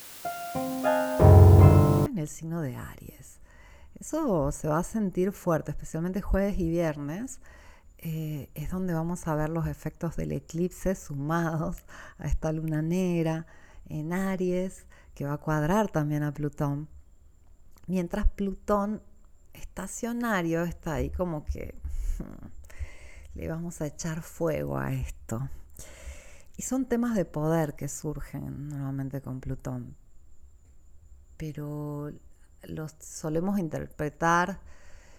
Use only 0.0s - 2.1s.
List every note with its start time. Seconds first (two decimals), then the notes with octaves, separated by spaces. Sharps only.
0.25 F5
0.55 C4
0.83 D#5 F5 G#5 A5 F#6 G6
1.19 C#2 F#2 A2 C3
1.59 G1 C6 E6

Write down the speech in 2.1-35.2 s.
en el signo de Aries. Eso se va a sentir fuerte, especialmente jueves y viernes. Eh, es donde vamos a ver los efectos del eclipse sumados a esta luna negra en Aries, que va a cuadrar también a Plutón. Mientras Plutón estacionario está ahí como que hmm, le vamos a echar fuego a esto. Y son temas de poder que surgen nuevamente con Plutón. Pero los solemos interpretar